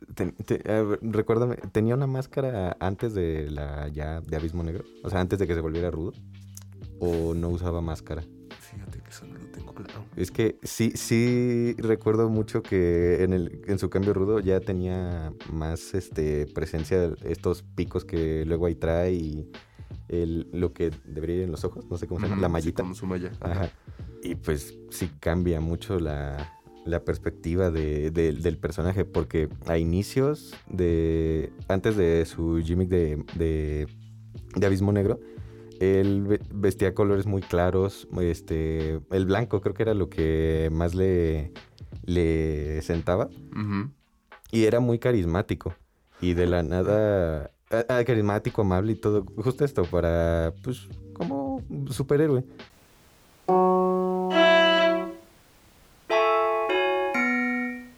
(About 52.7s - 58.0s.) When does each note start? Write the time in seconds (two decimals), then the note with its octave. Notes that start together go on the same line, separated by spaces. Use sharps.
53.48 F#3
54.32 E4
56.10 F4 A4 E5 G#5 A5 C#6
56.69 E4 F#4 C#5 G#5
57.14 B3 F6 A#6 C#7 D7